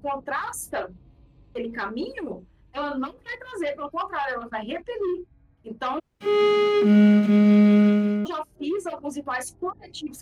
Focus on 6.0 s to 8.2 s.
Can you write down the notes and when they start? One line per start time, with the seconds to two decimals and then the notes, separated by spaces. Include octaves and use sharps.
6.25 G#4
6.86 G#3
7.29 G#3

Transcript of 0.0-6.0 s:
contrasta aquele caminho, ela não vai trazer, pelo contrário, ela vai repelir. Então,